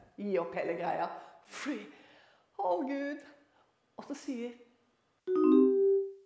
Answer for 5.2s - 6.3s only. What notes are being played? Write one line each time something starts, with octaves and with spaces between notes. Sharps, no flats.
F#4
D#4
C4
G4